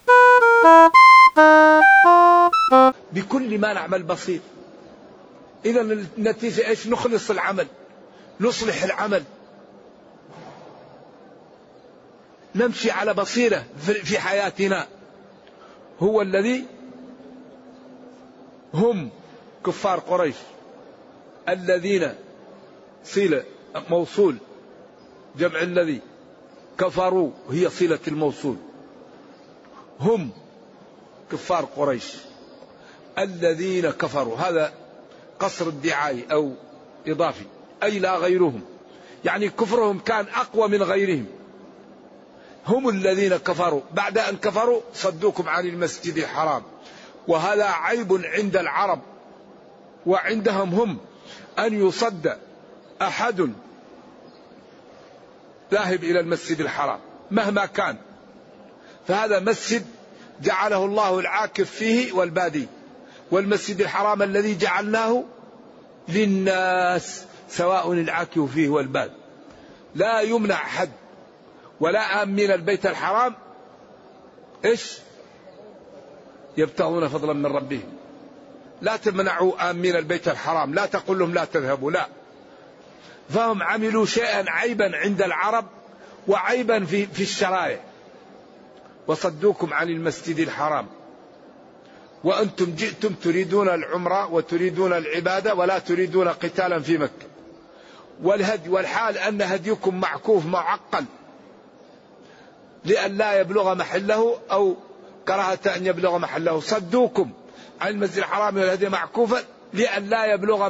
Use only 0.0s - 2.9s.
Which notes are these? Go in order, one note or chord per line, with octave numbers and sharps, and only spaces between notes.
B4
A#4
E4
C6
D#4
G5
F4
E6
C4